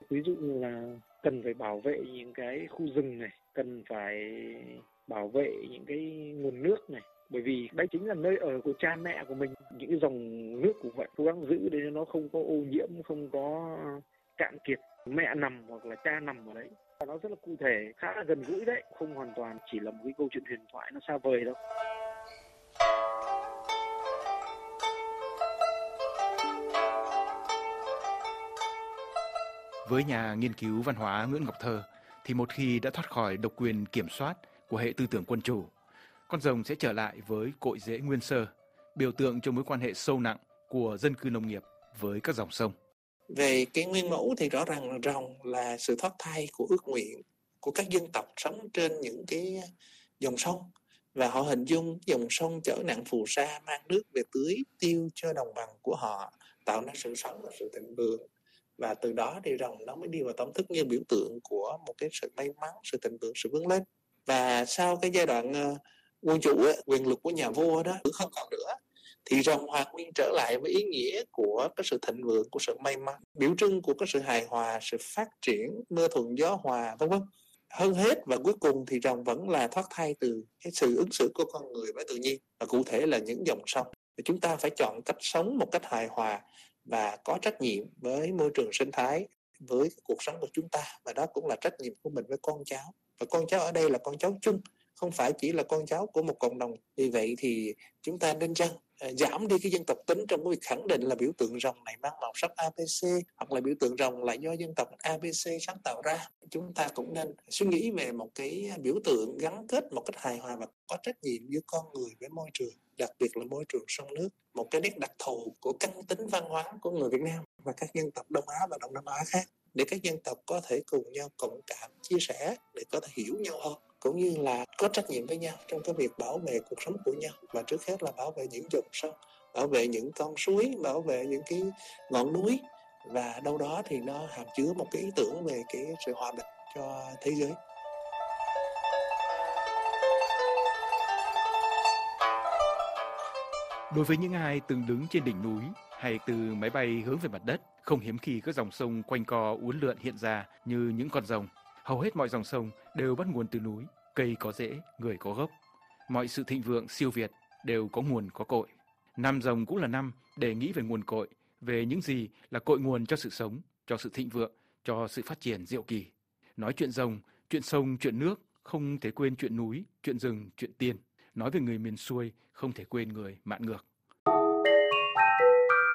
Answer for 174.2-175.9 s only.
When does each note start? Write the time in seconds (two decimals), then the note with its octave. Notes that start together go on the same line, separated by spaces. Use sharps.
174.26 E4 G#4 E5 F#5 A5 D#6
174.64 G#4 D5 A#6 C7 F#7
174.91 C#6 D#7 F7
175.15 G5 A5 E6 G6 A#6 D#7
175.39 B4 B6
175.69 D6 D#6 F6 G6 D7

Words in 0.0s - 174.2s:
Ví dụ như là cần phải bảo vệ những cái khu rừng này cần phải bảo vệ những cái nguồn nước này bởi vì đây chính là nơi ở của cha mẹ của mình. Những cái dòng nước cũng vậy cố gắng giữ để nó không có ô nhiễm không có cạn kiệt. Mẹ nằm hoặc là cha nằm ở đấy. Và nó rất là cụ thể khá là gần gũi đấy. Không hoàn toàn chỉ là một cái câu chuyện huyền thoại nó xa vời đâu. Với nhà nghiên cứu văn hóa Nguyễn Ngọc Thơ, thì một khi đã thoát khỏi độc quyền kiểm soát của hệ tư tưởng quân chủ, con rồng sẽ trở lại với cội rễ nguyên sơ, biểu tượng cho mối quan hệ sâu nặng của dân cư nông nghiệp với các dòng sông. Về cái nguyên mẫu thì rõ ràng là rồng là sự thoát thai của ước nguyện của các dân tộc sống trên những cái dòng sông. Và họ hình dung dòng sông chở nặng phù sa mang nước về tưới tiêu cho đồng bằng của họ tạo nên sự sống và sự thịnh vượng. Và từ đó thì rồng nó mới đi vào tâm thức như biểu tượng của một cái sự may mắn sự thịnh vượng sự vươn lên. Và sau cái giai đoạn ờ, quân chủ ấy, quyền lực của nhà vua đó cũng không còn nữa. Thì rồng hòa nguyên trở lại với ý nghĩa của cái sự thịnh vượng của sự may mắn. Biểu trưng của cái sự hài hòa sự phát triển mưa thuận gió hòa vân vân. Hơn hết và cuối cùng thì rồng vẫn là thoát thai từ cái sự ứng xử của con người với tự nhiên. Và cụ thể là những dòng sông. Chúng ta phải chọn cách sống một cách hài hòa và có trách nhiệm với môi trường sinh thái với cuộc sống của chúng ta. Và đó cũng là trách nhiệm của mình với con cháu. Và con cháu ở đây là con cháu chung không phải chỉ là con cháu của một cộng đồng. Vì vậy thì chúng ta nên chăng à, giảm đi cái dân tộc tính trong cái việc khẳng định là biểu tượng rồng này mang màu sắc ABC hoặc là biểu tượng rồng là do dân tộc ABC sáng tạo ra. Chúng ta cũng nên suy nghĩ về một cái biểu tượng gắn kết một cách hài hòa và có trách nhiệm giữa con người với môi trường, đặc biệt là môi trường sông nước, một cái nét đặc thù của căn tính văn hóa của người Việt Nam và các dân tộc Đông Á và Đông Nam Á khác để các dân tộc có thể cùng nhau cộng cảm, chia sẻ để có thể hiểu nhau hơn cũng như là có trách nhiệm với nhau trong cái việc bảo vệ cuộc sống của nhau. Và trước hết là bảo vệ những dòng sông bảo vệ những con suối bảo vệ những cái ngọn núi. Và đâu đó thì nó hàm chứa một cái ý tưởng về cái sự hòa bình cho thế giới. Đối với những ai từng đứng trên đỉnh núi hay từ máy bay hướng về mặt đất, không hiếm khi các dòng sông quanh co uốn lượn hiện ra như những con rồng. Hầu hết mọi dòng sông đều bắt nguồn từ núi, cây có rễ, người có gốc. Mọi sự thịnh vượng siêu việt đều có nguồn có cội. Năm rồng cũng là năm để nghĩ về nguồn cội, về những gì là cội nguồn cho sự sống, cho sự thịnh vượng, cho sự phát triển diệu kỳ. Nói chuyện rồng, chuyện sông, chuyện nước, không thể quên chuyện núi, chuyện rừng, chuyện tiên. Nói về người miền xuôi, không thể quên người mạn ngược.